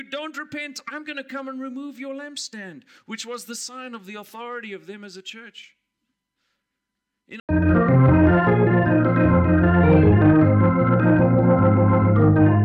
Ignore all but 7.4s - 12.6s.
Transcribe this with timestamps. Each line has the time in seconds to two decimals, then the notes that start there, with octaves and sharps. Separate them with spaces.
7.49 F2 D#4
7.62 D#4
7.69 F3
7.75 A#3
7.88 C3 C4
8.07 F2 D#4
8.27 F3 F4
8.47 A#2 G#4
8.67 F3 F4
8.86 A#2 D#4
9.05 F3 C4
9.16 D#4
9.24 F2 C4
9.44 F3 D#4
9.63 F2 F4
9.83 D#3 A#4
9.93 C5
10.02 G#2 G#4
10.12 F4
10.21 D#3 D#4
10.41 G#2 C4
10.61 F3
10.81 A#2
10.99 F3 D#4
11.19 A#2 C4
11.39 F3
11.59 G#2
11.77 F3
11.97 G#2
12.16 D#3 A#3
12.36 G#2 D#4
12.46 F4